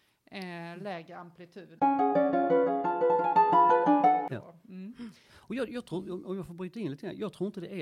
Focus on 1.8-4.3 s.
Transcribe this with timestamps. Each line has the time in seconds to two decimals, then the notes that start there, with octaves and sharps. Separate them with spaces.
1.81 C#4 G#5
1.99 G#4 F#5
2.15 C#4 D5
2.33 F4 C#5
2.50 C#4 B4
2.66 G#4 F5
2.84 F4 A5
3.01 B4
3.10 A5
3.19 F4
3.24 G#5
3.35 G#4 A5
3.52 F4 B5
3.69 B4 A5
3.86 D4 G#5
4.04 A4 F#5